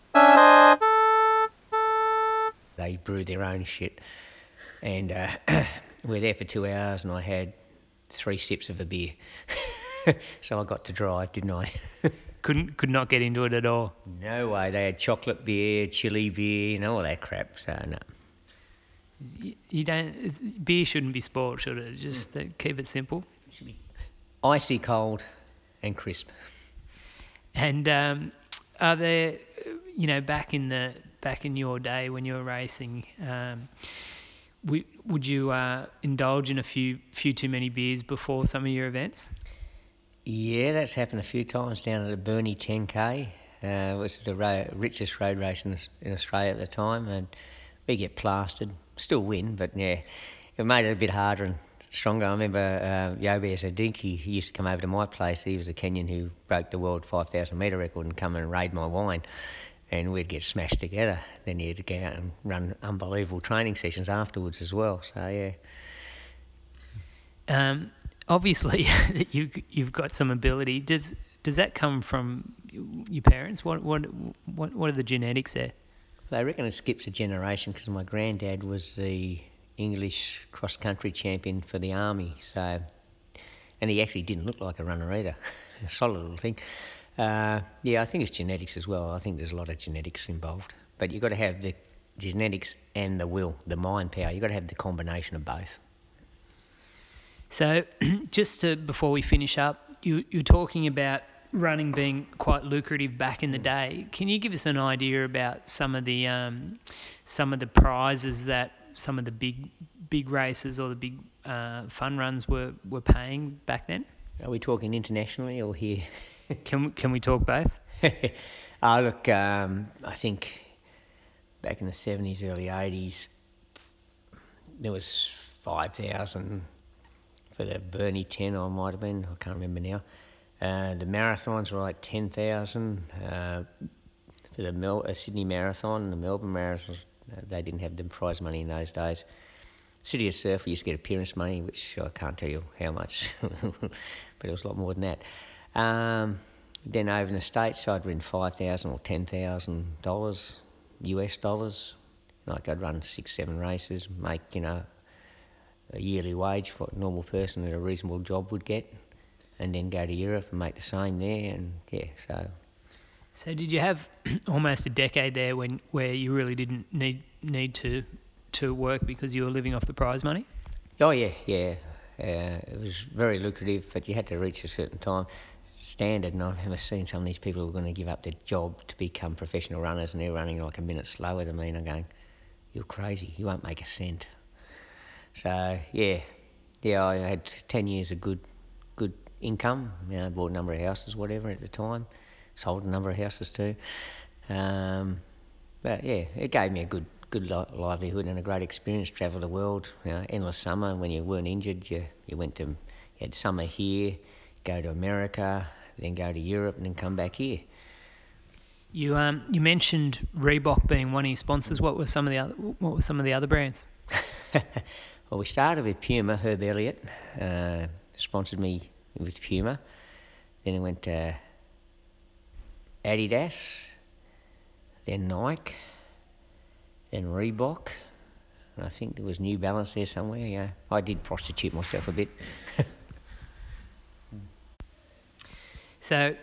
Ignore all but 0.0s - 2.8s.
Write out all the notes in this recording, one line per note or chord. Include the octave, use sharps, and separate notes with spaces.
C#4 D4 E5 G#5 E6
D4 C5 D#5 G#5
A4
A4